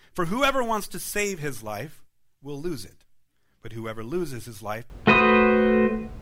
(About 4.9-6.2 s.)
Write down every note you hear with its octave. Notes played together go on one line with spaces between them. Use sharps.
A3 F#4 B4 C5 D#6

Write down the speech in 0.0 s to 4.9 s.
For whoever wants to save his life will lose it. But whoever loses his life